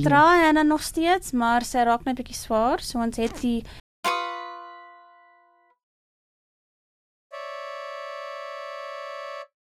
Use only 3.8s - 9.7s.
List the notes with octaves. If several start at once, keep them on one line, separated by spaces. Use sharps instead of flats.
F4 B4 C#6 D#6
C#5 D5 E5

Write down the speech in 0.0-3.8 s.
Ek dra hulle nog steeds, maar sy raak net bietjie swaar so ons het die